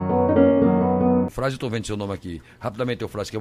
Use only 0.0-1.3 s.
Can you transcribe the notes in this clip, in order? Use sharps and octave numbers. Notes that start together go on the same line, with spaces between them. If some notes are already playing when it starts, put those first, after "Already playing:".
Already playing: F#2 D#3 F#3
B3
D#4
A#3 C#4
F#2 D#3 F#3 A#3
B3
B3